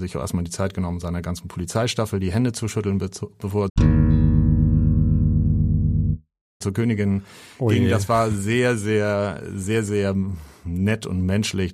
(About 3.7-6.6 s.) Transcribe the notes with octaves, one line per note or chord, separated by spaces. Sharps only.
G1 D#2